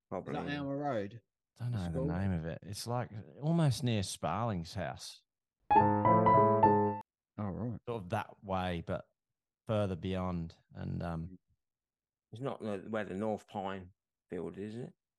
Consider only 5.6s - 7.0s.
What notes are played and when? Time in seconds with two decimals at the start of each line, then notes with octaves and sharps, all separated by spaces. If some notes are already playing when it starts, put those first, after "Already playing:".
5.71 G#5
5.76 G#2 G#3 A5
6.05 A2 F3 A3 B5
6.26 B5
6.33 A2 G#3
6.63 G#2 G#3 A5